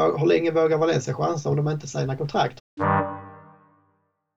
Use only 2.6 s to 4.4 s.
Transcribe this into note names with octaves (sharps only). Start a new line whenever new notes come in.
G2 D#3 G3